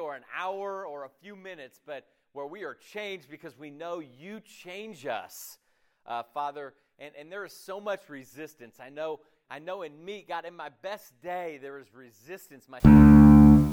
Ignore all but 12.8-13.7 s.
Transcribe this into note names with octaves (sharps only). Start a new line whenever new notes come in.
D2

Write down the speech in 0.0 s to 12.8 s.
or an hour or a few minutes, but where we are changed because we know you change us, uh, Father. And, and there is so much resistance. I know I know in me, God, in my best day, there is resistance. My